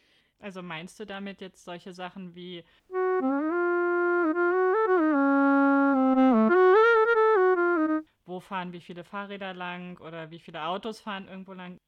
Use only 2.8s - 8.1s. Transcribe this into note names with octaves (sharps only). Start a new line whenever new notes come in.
F#4
C4
C#4
D#4
F4
D#4
F4
F#4
A4
F#4
D#4
C#4
C4
C4
A3
F4
F#4
A4
A#4
A4
A#4
A4
F#4
F4
D#4
D#4